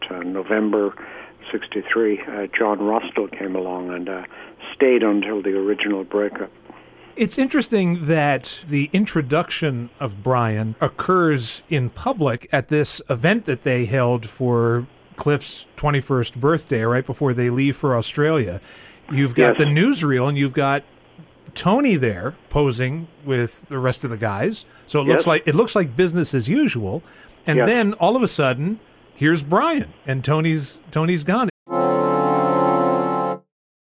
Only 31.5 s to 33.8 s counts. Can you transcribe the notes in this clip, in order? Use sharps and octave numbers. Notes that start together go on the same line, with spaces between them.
D3 F#3 C4 C#4 F4 A4